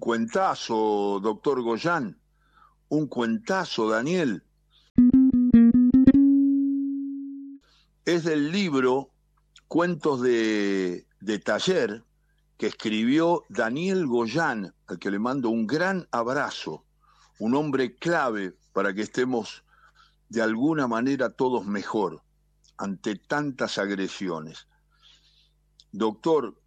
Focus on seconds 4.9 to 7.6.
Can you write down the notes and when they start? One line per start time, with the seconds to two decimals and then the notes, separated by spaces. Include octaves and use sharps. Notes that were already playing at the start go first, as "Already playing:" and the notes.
4.98 B3
5.13 C4
5.33 B3
5.54 A#3
5.74 B3
5.94 C4
6.07 C4
6.14 C#4